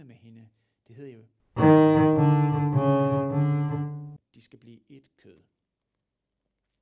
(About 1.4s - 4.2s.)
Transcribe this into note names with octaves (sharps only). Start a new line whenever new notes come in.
D#3
D3
C#3
D3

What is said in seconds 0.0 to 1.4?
med hende? Det hedder jo,